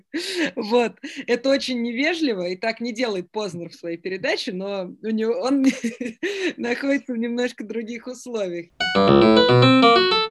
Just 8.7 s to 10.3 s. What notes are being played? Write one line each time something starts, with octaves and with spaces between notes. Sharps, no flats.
F#5
G2
C#2
A2
B4
B2
C4
A#3
F#4
A4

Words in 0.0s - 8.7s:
Вот. Это очень невежливо, и так не делает Познер в своей передаче, но у него, он находится в немножко других условиях.